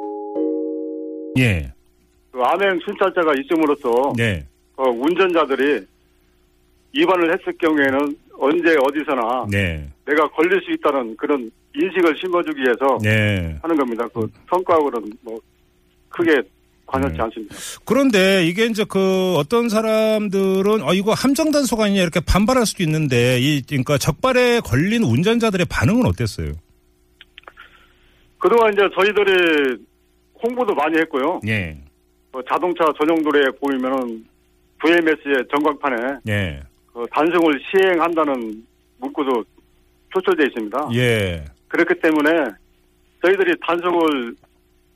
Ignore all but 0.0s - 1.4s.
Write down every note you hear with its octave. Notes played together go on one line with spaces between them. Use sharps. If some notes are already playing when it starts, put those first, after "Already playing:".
Already playing: D#4 G#4 C#5 G#5
D#4 F#4 A#4 C#5